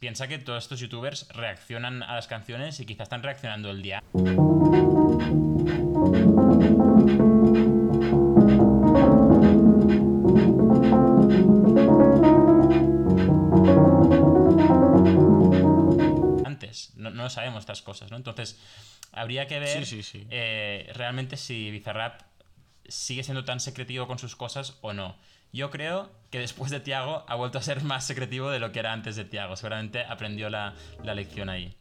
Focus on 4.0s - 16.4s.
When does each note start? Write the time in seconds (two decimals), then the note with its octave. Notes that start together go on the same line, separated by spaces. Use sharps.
4.15 F#2
4.38 D#3
4.49 E4
4.60 C#2 D#4
4.73 F#4
4.84 C#2 E4
4.96 D#4
5.07 D#2 D#4
5.31 D#3
5.55 C#2
5.79 C#2
5.95 D#4
6.02 F#2 C#4
6.13 A3
6.25 E3 G#3
6.37 C4
6.48 E2 A3
6.59 G#3
6.65 A3
6.72 E2
6.80 C4
6.88 A3
6.95 C#2 G#3
7.20 C#2 A3
7.42 C#2
7.66 C#2
7.89 C#2
8.12 C#2
8.36 C2 G#3
8.59 C2
8.83 D#2 D#4
8.95 C#4
9.02 C4
9.07 D#3 A3
9.30 E2 G#3
9.42 G#3
9.54 E2 A3
9.66 G#3
9.77 C#2
10.00 C#2
10.24 C2 F#3
10.35 G#3
10.47 C2 G#3
10.59 A3
10.70 C#2 C4
10.80 A3
10.92 C#2 C4
11.03 A3
11.17 C#2 G#3
11.34 F#3
11.41 C#2
11.49 G#3
11.64 C#2 A3
11.76 C#4
11.88 C#2 D#4
12.00 C#4
12.12 C#2
12.18 E4
12.23 D#4
12.35 C#2 E4
12.47 E4
12.59 C#2
12.82 C#2
13.06 F#2
13.28 D#3
13.52 F#2 E4
13.68 C#4
13.77 D#3
13.84 C4
14.00 E2
14.11 C#4
14.23 D#3 E4
14.35 F#4
14.46 F#2 E4
14.58 D#4
14.70 E3 C4
14.82 C#4
14.93 F#2 E4
15.04 E4
15.16 D#3 F#3
15.28 G#3
15.41 F#2
15.51 C#4
15.63 D#3 D#4
15.76 E4
15.87 C#2 C#4
15.98 D#4
16.10 C#2
16.22 F#4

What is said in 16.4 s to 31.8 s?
antes. No, no sabemos estas cosas, ¿no? Entonces, habría que ver realmente si Bizarrap sigue siendo tan secretivo con sus cosas o no. Yo creo que después de Tiago ha vuelto a ser más secretivo de lo que era antes de Tiago. Seguramente aprendió la, lección ahí.